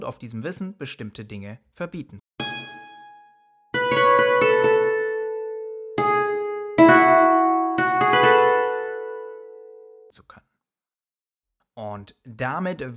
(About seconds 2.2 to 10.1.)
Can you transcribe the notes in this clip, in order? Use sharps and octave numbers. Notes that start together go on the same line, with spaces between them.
G#5
B4
C#5
B4
B4
A4
A4
G#4
E4
F#4
F#4
G#4
B4
A4